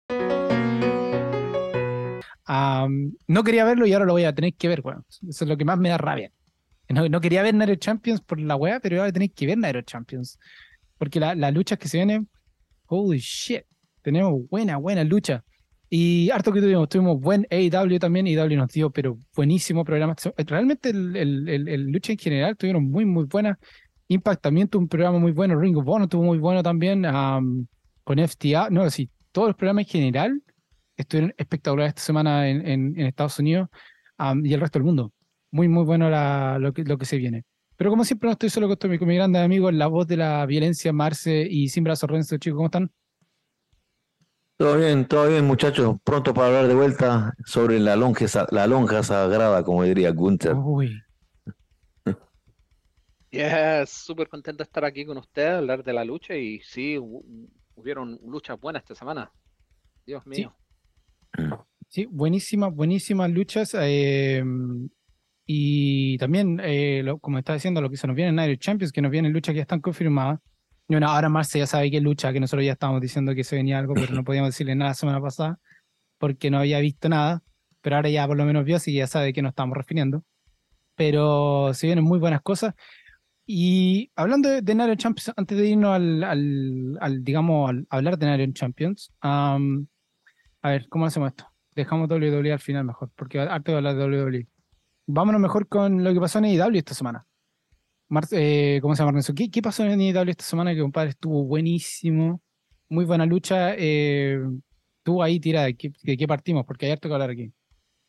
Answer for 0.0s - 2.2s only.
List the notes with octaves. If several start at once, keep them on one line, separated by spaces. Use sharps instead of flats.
B3
F#3
C#4
B2 A#3
F#3 B3
B2 C#4
G#4
F#3
C#5
B2 B4
F#3